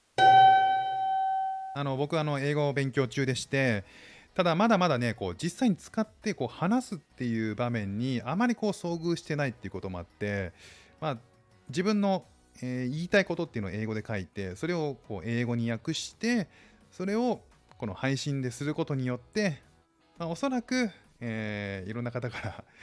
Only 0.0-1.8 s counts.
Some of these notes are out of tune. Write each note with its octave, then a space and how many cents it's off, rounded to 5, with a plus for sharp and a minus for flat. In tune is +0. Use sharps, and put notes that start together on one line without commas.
G5 -35